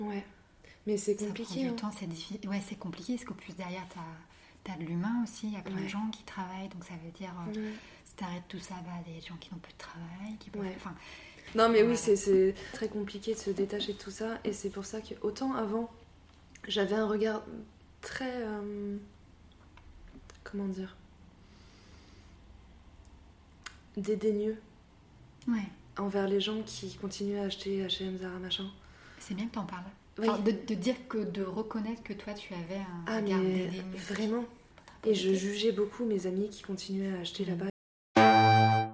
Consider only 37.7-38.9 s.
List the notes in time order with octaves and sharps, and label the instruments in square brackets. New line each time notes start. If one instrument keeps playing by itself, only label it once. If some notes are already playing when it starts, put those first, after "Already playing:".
[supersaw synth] A2 [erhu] G5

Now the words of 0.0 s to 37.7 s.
Ouais. Mais c'est compliqué. Ça prend du hein. c'est difficile. Ouais, c'est compliqué parce qu'au plus derrière, tu as, de l'humain aussi. Il y a plein de gens qui travaillent. Donc ça veut dire, euh, si tu arrêtes tout ça, bah, des gens qui n'ont plus de travail. Qui peuvent... enfin, non, mais oui, c'est très compliqué de se détacher de tout ça. Et c'est pour ça que, autant avant, j'avais un regard très. Euh, comment dire Dédaigneux ouais. envers les gens qui continuent à acheter H&M, Zara, machin. C'est bien que t'en parles. de, dire que de reconnaître que toi tu avais un ah, regard Vraiment. Et je jugeais beaucoup mes amis qui continuaient à acheter là-bas, mm.